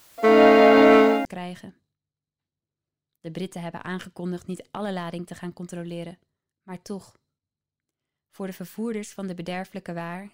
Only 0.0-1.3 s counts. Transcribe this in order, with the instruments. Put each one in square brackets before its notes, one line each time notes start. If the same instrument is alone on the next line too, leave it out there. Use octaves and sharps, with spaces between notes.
[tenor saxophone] A3 [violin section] C#4 D#4 F5